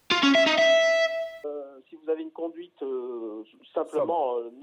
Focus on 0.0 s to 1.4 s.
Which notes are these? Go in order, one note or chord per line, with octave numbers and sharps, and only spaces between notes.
F4
C#4
E5
D#4
E5